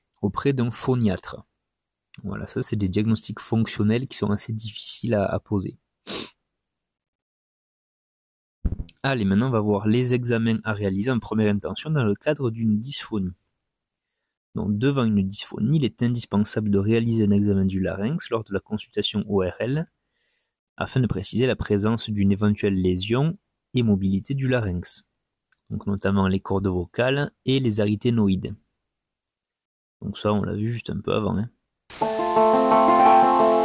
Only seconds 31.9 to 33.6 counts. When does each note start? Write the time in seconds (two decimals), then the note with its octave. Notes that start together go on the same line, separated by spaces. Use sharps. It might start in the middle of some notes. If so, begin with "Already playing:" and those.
32.01 A3 A5
32.19 F4
32.36 A3
32.53 C4
32.71 A3
32.88 F4
32.99 G5
33.06 A3 G#5
33.22 C4
33.39 A3